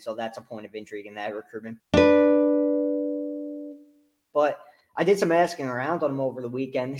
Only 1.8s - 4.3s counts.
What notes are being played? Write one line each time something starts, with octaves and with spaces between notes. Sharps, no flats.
D4 B4